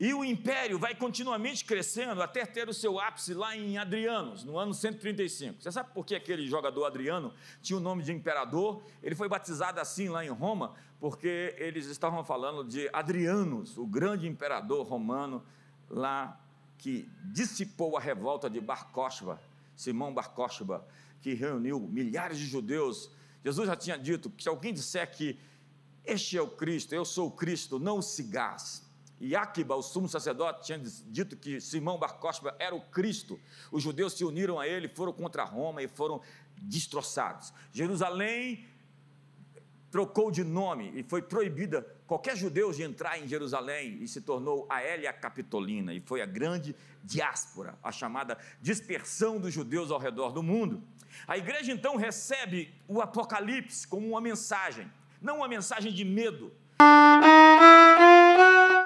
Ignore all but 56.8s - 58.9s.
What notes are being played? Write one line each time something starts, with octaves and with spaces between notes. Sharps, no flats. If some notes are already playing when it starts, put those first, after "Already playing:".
Already playing: D4
D#4
E4
F4
F#4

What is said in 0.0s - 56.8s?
E o império vai continuamente crescendo até ter o seu ápice lá em Adrianos, no ano 135. Você sabe por que aquele jogador Adriano tinha o nome de imperador? Ele foi batizado assim lá em Roma, porque eles estavam falando de Adrianos, o grande imperador romano, lá que dissipou a revolta de Bar Kokhba, Simão Bar Kokhba, que reuniu milhares de judeus. Jesus já tinha dito que se alguém disser que este é o Cristo, eu sou o Cristo, não o cigás. E Akiba, o sumo sacerdote, tinha dito que Simão Bar Kokhba era o Cristo. Os judeus se uniram a ele, foram contra Roma e foram destroçados. Jerusalém trocou de nome e foi proibida qualquer judeu de entrar em Jerusalém e se tornou a Hélia Capitolina e foi a grande diáspora, a chamada dispersão dos judeus ao redor do mundo. A igreja então recebe o Apocalipse como uma mensagem, não uma mensagem de medo,